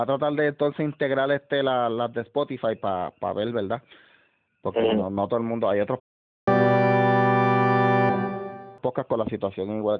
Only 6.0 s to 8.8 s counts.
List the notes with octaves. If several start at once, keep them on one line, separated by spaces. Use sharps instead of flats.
B2 G3 G4 D5